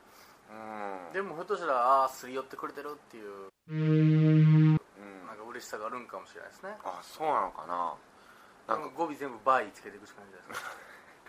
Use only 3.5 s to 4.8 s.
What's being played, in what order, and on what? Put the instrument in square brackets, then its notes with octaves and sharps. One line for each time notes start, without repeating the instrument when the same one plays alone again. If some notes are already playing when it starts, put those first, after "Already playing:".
[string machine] D#3